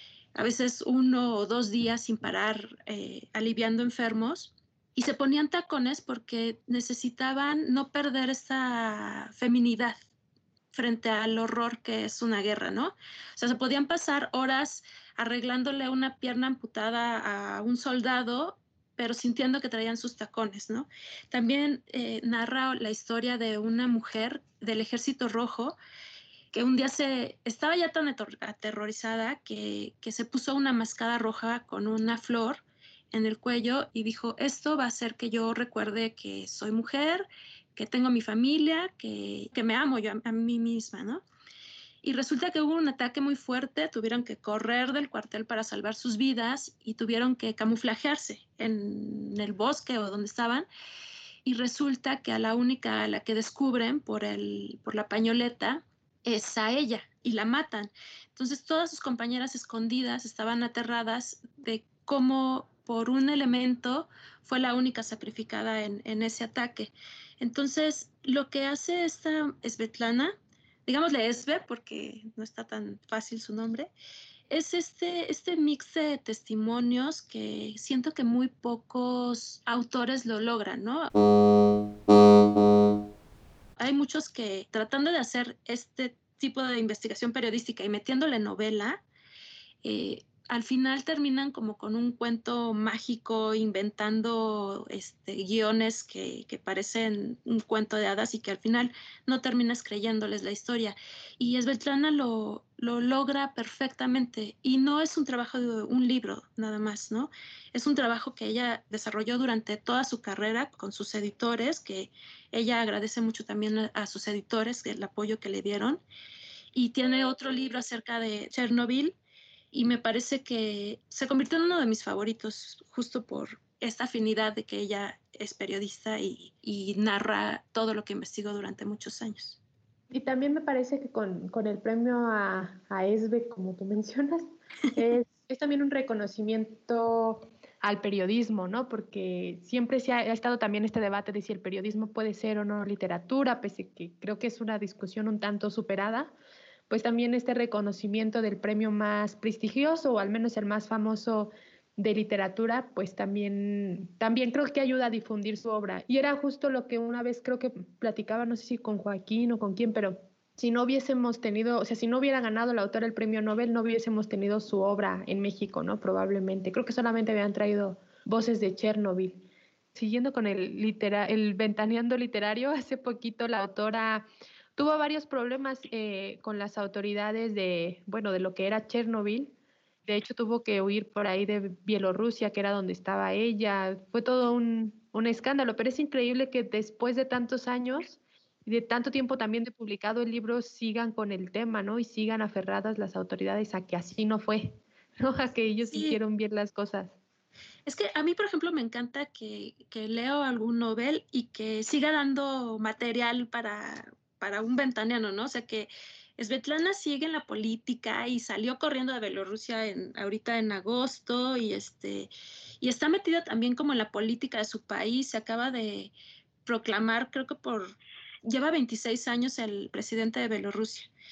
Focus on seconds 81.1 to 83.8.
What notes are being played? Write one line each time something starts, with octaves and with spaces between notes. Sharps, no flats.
G#2
G#2
G#2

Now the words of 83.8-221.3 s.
Hay muchos que tratando de hacer este tipo de investigación periodística y metiéndole novela, eh, al final terminan como con un cuento mágico, inventando este, guiones que, parecen un cuento de hadas y que al final no terminas creyéndoles la historia. Y Esbetlana lo, lo logra perfectamente y no es un trabajo de un libro nada más, ¿no? Es un trabajo que ella desarrolló durante toda su carrera con sus editores, que ella agradece mucho también a, sus editores el apoyo que le dieron. Y tiene otro libro acerca de Chernobyl y me parece que se convirtió en uno de mis favoritos justo por esta afinidad de que ella es periodista y, narra todo lo que investigó durante muchos años. Y también me parece que con, el premio a, a, ESBE, como tú mencionas, es, es, también un reconocimiento al periodismo, ¿no? Porque siempre se ha, ha, estado también este debate de si el periodismo puede ser o no literatura, pese que creo que es una discusión un tanto superada pues también este reconocimiento del premio más prestigioso o al menos el más famoso de literatura, pues también, también creo que ayuda a difundir su obra. Y era justo lo que una vez creo que platicaba, no sé si con Joaquín o con quién, pero si no hubiésemos tenido, o sea, si no hubiera ganado el autor el premio Nobel, no hubiésemos tenido su obra en México, ¿no? Probablemente. Creo que solamente habían traído voces de Chernobyl. Siguiendo con el, litera el ventaneando literario, hace poquito la autora Tuvo varios problemas eh, con las autoridades de, bueno, de lo que era Chernobyl. De hecho, tuvo que huir por ahí de Bielorrusia, que era donde estaba ella. Fue todo un, un escándalo, pero es increíble que después de tantos años y de tanto tiempo también de publicado el libro sigan con el tema, ¿no? Y sigan aferradas las autoridades a que así no fue, ¿no? A que ellos hicieron bien las cosas. Es que a mí, por ejemplo, me encanta que, que leo algún novel y que siga dando material para, para un ventaneano, ¿no? O sea que Svetlana sigue en la política y salió corriendo de Bielorrusia en, ahorita en agosto y este y está metida también como en la política de su país. Se acaba de proclamar, creo que por lleva 26 años el presidente de Bielorrusia.